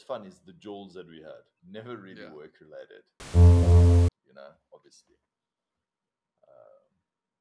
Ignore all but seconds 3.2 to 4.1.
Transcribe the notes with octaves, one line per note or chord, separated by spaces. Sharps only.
F2
F2